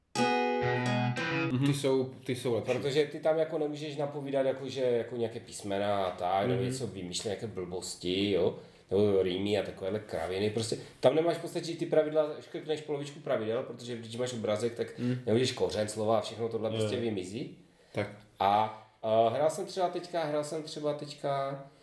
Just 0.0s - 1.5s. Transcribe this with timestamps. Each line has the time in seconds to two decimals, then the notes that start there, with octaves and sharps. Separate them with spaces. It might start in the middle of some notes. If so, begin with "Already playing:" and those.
0.15 B3 F#4 G#4
0.62 B2
0.86 G#3
1.17 E3 C4 B4
1.30 C#3